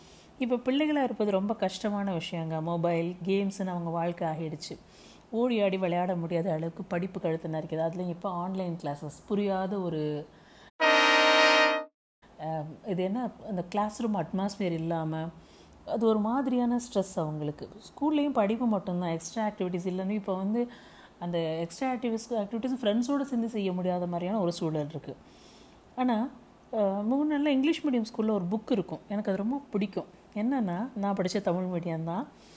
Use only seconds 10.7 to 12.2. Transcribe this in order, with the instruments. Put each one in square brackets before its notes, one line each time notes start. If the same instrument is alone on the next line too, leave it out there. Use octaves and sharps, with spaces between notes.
[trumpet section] C4 D4 D#4 A#4 D#5